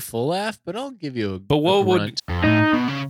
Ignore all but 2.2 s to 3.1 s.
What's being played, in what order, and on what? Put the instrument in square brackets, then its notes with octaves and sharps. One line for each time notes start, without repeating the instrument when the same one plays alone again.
[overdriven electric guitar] F2
[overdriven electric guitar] A2 [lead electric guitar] D#4
[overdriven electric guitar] B2
C#3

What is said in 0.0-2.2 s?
a full laugh, but I'll give you a. But what a would?